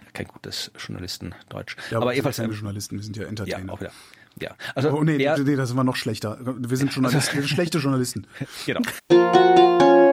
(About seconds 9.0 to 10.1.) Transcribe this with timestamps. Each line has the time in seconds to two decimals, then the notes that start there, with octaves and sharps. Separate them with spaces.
9.10 F3 A#3 F4 F5
9.33 F#4 F#5
9.56 F4 F5
9.80 C#4 C#5